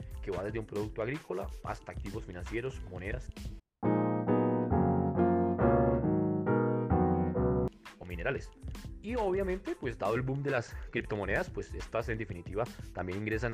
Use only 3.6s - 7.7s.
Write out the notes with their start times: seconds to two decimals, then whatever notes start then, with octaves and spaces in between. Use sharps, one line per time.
3.83 A#2 F3 G#3 D#4
4.27 A#2 F#3 B3 D#4 G#4
4.70 F2 C#3 F#3 A#3
5.15 F#2 F3 A#3 F4
5.58 C#2 B2 A#3 C#4 F4
6.02 G#2 D#3 F#3
6.46 B2 G#3 D#4 A#4
6.90 F2 D#3 F#3 B3 F#4
7.34 C#2 B2 F#3 B3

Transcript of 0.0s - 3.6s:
que va desde un producto agrícola hasta activos financieros, monedas